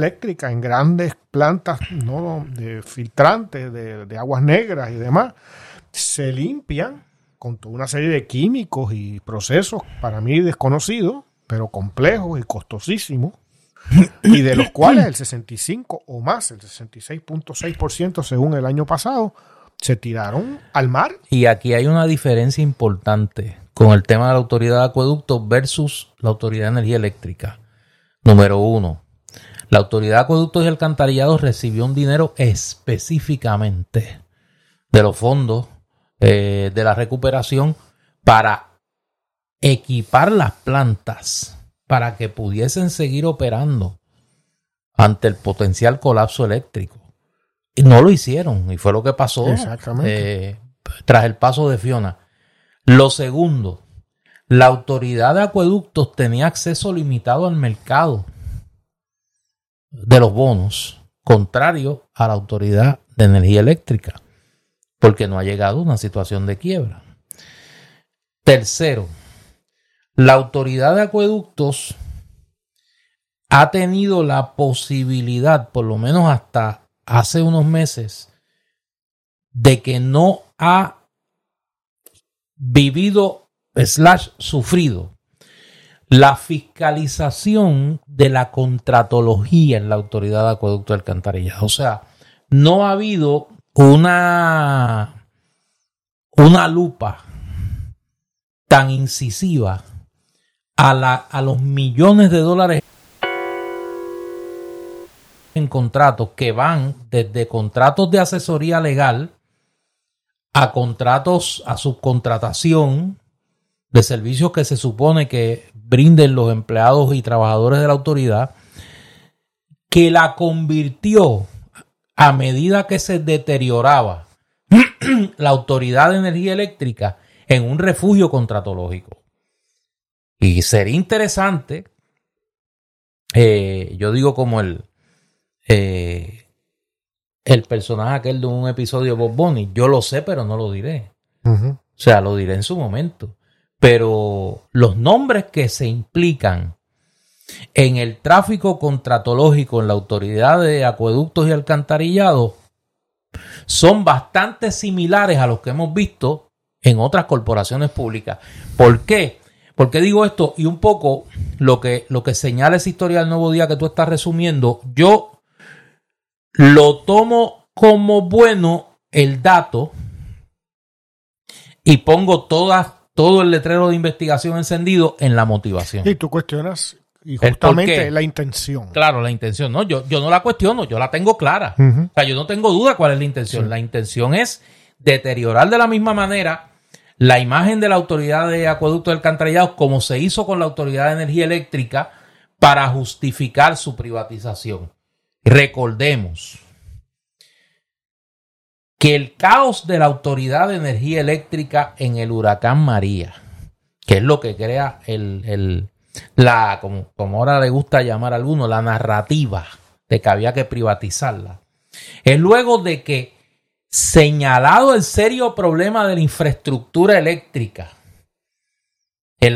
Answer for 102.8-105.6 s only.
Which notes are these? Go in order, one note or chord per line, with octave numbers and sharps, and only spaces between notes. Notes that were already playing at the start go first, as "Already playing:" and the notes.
F4 G4 B4 C#5 F#5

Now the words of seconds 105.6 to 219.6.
en contratos que van desde contratos de asesoría legal a contratos a subcontratación de servicios que se supone que brinden los empleados y trabajadores de la autoridad, que la convirtió a medida que se deterioraba la Autoridad de Energía Eléctrica en un refugio contratológico. Y sería interesante, eh, yo digo como el, eh, el personaje aquel de un episodio de Bob Bunny, yo lo sé, pero no lo diré. O sea, lo diré en su momento. Pero los nombres que se implican en el tráfico contratológico en la autoridad de acueductos y alcantarillados son bastante similares a los que hemos visto en otras corporaciones públicas. ¿Por qué? Porque digo esto y un poco lo que, lo que señala esa historia del nuevo día que tú estás resumiendo, yo lo tomo como bueno el dato y pongo todas, todo el letrero de investigación encendido en la motivación. Y tú cuestionas y justamente la intención. Claro, la intención. No, yo, yo no la cuestiono, yo la tengo clara. O sea, yo no tengo duda cuál es la intención. La intención es deteriorar de la misma manera la imagen de la autoridad de acueducto del alcantarillado como se hizo con la autoridad de energía eléctrica para justificar su privatización. Recordemos que el caos de la autoridad de energía eléctrica en el huracán María, que es lo que crea el, la, como, como ahora le gusta llamar a algunos, la narrativa de que había que privatizarla, es luego de que señalado el serio problema de la infraestructura eléctrica en